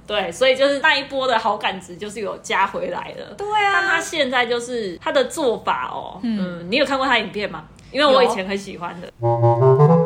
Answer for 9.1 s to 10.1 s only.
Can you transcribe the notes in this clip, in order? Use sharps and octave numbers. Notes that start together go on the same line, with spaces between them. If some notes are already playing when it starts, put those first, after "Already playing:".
A#2
A#2
C3
D3
E3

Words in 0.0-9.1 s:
对，所以就是那一波的好感值就是有加回来了。对但他啊，现在就是他的做法哦，嗯，你有看过他影片吗？因为我以前很喜欢的。